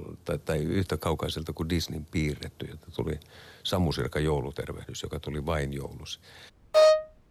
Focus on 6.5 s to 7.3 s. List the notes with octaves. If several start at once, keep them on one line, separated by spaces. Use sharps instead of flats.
D#5